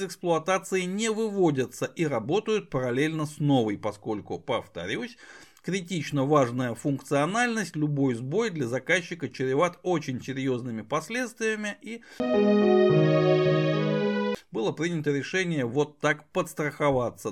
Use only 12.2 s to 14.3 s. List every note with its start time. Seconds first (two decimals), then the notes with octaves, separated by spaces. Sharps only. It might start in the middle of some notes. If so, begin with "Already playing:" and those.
Already playing: B3 D#5
12.34 G#3
12.61 F#4
12.89 D#3 C#5
13.17 F#4
13.45 D#3
13.73 G#3 B4
14.01 G#3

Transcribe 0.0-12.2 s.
эксплуатации не выводятся и работают параллельно с новой, поскольку, повторюсь, критично важная функциональность, любой сбой для заказчика чреват очень серьезными последствиями и